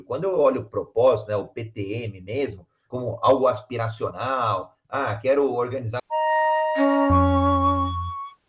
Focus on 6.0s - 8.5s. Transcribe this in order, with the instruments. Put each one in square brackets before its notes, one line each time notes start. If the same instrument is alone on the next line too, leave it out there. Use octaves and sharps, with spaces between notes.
[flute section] D#5 A#5
[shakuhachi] C#4
[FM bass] F2 [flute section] C#6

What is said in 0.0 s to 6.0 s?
Quando eu olho o propósito, né, o PTM mesmo, como algo aspiracional, ah, quero organizar